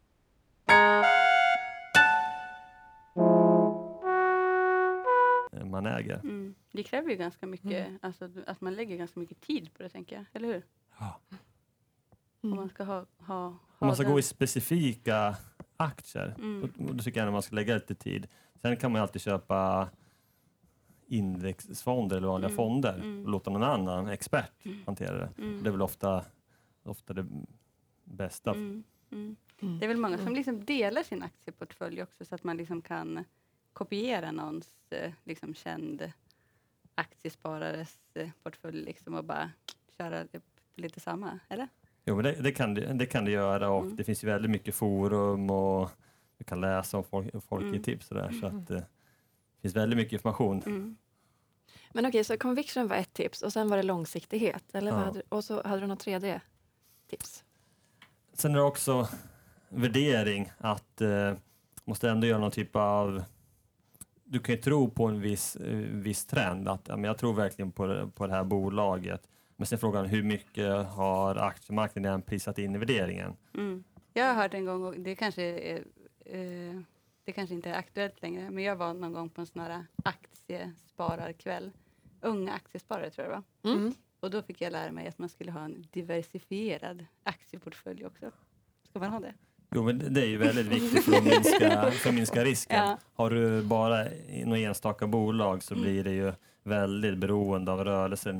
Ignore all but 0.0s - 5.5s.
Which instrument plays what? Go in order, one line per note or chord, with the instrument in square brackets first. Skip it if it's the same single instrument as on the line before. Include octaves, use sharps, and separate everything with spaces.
[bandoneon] G#3 [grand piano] A#5 G#6 C#7
[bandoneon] F5 F#5
[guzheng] F#5 A5
[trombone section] F3 G#3 E4
[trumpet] F#4
B4